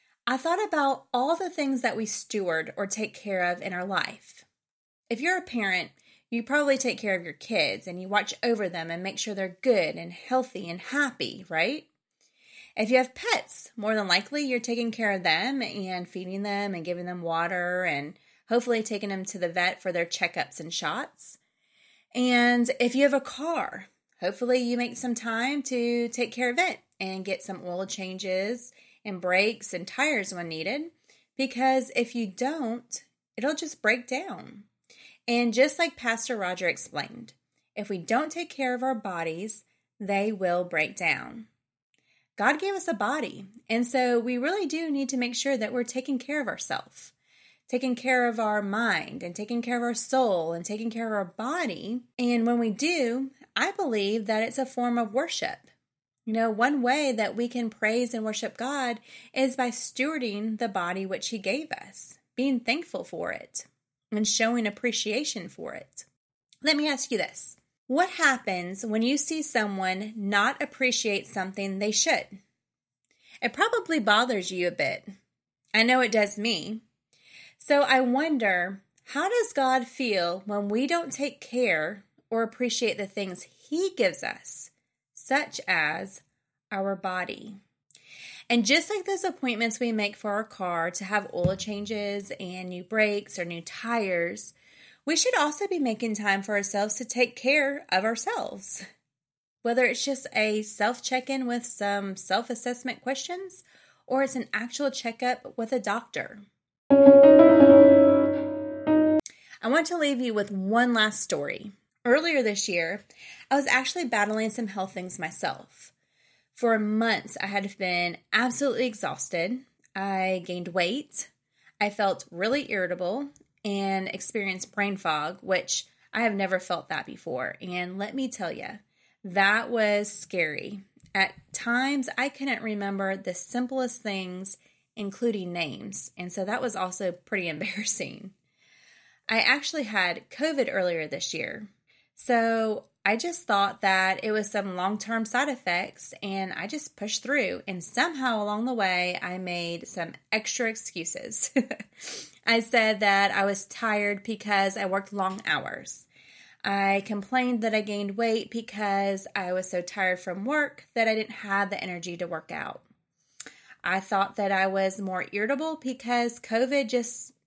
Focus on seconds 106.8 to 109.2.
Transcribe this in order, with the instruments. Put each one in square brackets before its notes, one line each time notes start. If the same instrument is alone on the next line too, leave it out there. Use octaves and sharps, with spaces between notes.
[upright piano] C#4
C#4
D#4
E4
D#4
C#4
D#4
D#4